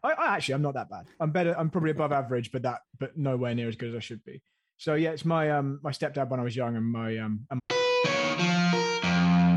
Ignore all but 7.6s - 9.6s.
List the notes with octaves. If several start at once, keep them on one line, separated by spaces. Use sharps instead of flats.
B4
D#3 C#5
F3
A#4
F2